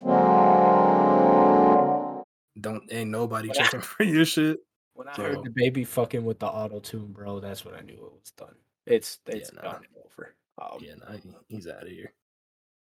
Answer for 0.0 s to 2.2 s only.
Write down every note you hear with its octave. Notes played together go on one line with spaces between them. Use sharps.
D3 F#3 G#3 A#3 C4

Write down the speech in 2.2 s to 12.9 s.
don't ain't nobody I- checking for your shit. When I So- heard DaBaby fucking with the auto tune, bro, that's when I knew it was done. It's it's nah. done over. Um, Yeah, nah, he- he's out of here.